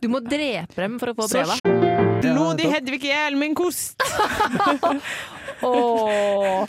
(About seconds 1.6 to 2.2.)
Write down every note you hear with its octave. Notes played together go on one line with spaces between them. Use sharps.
A#2 F3 G4
F4
A2 F3 G4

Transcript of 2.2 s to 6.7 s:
slo de. Hedvig i hjel med en kost! Åh.